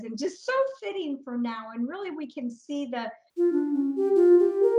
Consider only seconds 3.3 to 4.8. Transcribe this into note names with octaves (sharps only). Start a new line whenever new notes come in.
F4
D4
C#4
G4
F4
G4
A#4